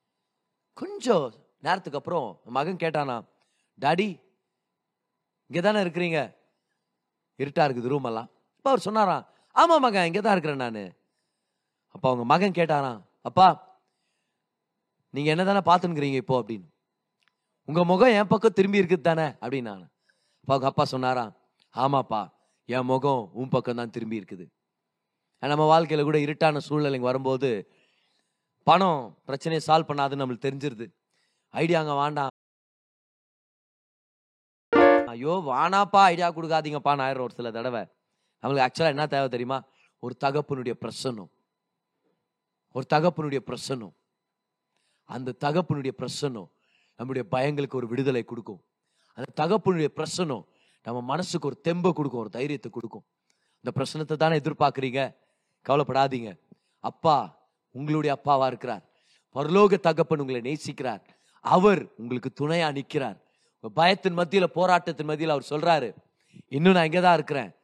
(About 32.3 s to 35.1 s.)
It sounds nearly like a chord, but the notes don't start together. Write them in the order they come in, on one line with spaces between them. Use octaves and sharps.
A#4 D4 F4 C#5